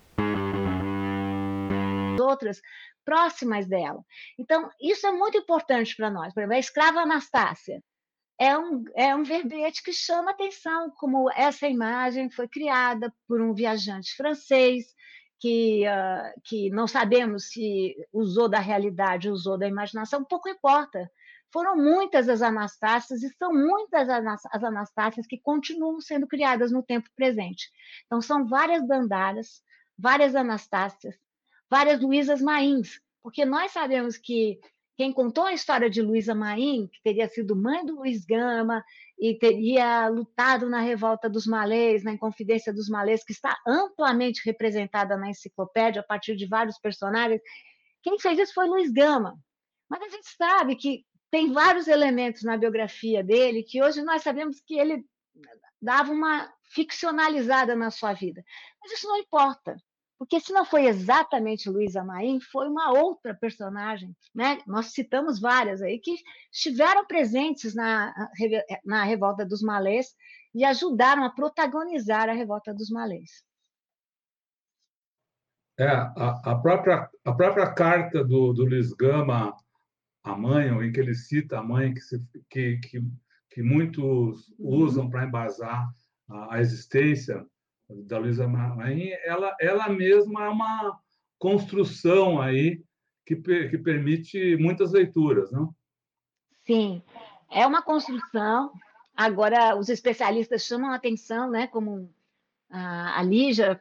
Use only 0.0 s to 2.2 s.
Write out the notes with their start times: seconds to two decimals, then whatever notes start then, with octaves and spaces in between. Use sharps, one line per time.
0.18 G#2
0.35 G2
0.53 G2
0.66 F#2
0.80 G2
1.70 G2